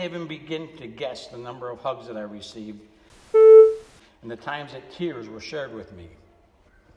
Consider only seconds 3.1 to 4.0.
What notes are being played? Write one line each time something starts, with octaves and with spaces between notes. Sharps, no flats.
A4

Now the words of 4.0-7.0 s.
and the times that tears were shared with me.